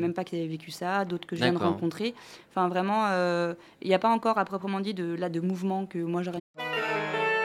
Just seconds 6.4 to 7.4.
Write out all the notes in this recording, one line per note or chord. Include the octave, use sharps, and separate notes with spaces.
D#3 B3 B4
A#4
A3 A4
D#3
A4
G#3 G#4
F#3
A3 A4